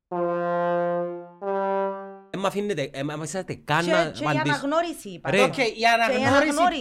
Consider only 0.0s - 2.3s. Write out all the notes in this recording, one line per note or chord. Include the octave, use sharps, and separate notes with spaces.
F3
G3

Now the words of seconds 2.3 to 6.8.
Ε, μα αφήνετε, ε, μα αφήσατε καν να Και, και η απαντήσω. αναγνώριση είπα. Ρε. Οκ, η αναγνώριση αναγνώριση.